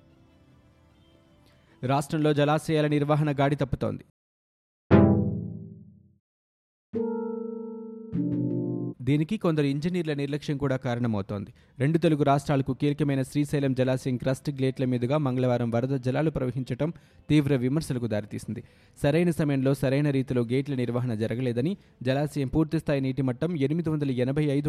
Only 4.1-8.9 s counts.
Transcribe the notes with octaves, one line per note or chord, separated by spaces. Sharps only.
F#2 A2 C3 E3 G3 G#3
G#3 A#3 A4 A#4
C3 F3 C#4 D4
B2 B3 D4
F4